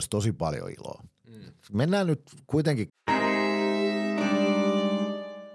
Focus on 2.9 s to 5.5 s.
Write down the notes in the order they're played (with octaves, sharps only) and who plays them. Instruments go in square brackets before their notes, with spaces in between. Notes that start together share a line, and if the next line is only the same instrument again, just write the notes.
[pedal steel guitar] G#3 D#4 G#4 [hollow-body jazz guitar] C4 A#4 [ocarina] G4 [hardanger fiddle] E5
[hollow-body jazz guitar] G3 D4 [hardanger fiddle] D5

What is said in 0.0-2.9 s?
olisi tosi paljon iloa. Mm. Mennään nyt, kuitenkin